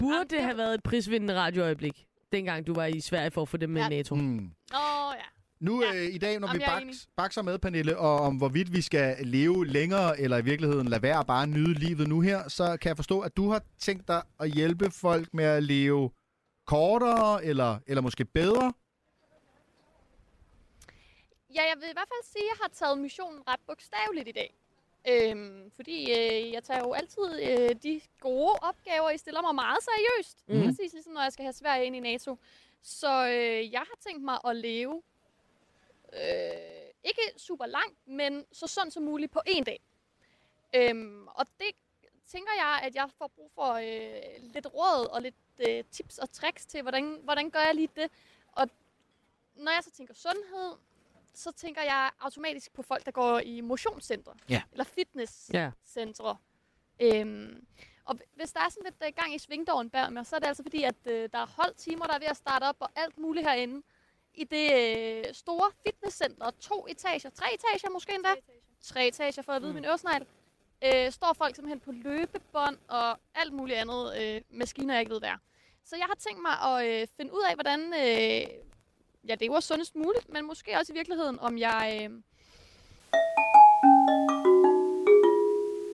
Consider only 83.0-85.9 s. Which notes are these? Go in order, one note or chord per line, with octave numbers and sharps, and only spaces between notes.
E5
A5
G#5
C#4
D#5
D6
F#4
D#4
G#4
F4